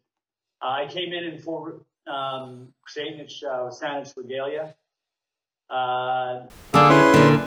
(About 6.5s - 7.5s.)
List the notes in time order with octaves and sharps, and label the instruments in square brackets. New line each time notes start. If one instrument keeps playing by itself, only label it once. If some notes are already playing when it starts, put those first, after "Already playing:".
[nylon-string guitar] D3 D4 [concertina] A#3 G#4 A4
[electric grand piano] C#4 E4 G#4 [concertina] B4 C6
[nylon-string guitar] A#2 D3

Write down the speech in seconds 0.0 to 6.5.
Uh, I came in in for um, Satanich, uh, regalia. Uh,